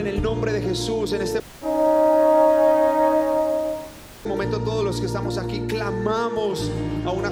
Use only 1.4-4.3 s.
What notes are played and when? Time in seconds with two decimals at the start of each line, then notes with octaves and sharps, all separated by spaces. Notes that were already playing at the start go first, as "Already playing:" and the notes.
1.63 C#4 D#4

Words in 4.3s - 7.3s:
momento todos los que estamos aquí clamamos a una